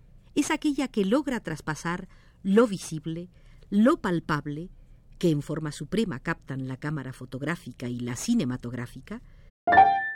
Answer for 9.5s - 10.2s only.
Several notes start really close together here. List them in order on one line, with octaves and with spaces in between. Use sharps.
F5 A6 G5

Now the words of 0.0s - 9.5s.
es aquella que logra traspasar lo visible, lo palpable, que en forma suprema captan la cámara fotográfica y la cinematográfica,